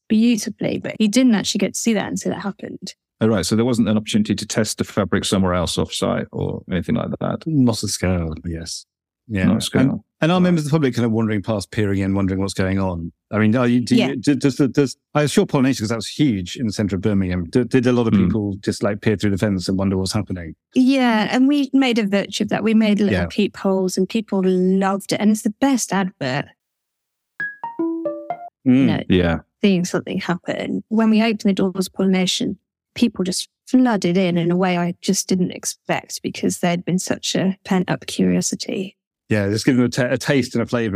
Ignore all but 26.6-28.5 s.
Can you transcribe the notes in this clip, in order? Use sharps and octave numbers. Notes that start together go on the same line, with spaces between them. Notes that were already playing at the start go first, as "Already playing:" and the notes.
G#6
A#5
E4
D5
F5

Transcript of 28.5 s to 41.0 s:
you Mm. know, Yeah. seeing something happen. When we opened the doors of pollination, people just flooded in in a way I just didn't expect because there'd been such a pent up curiosity. Yeah, just give them a, taste and a flavour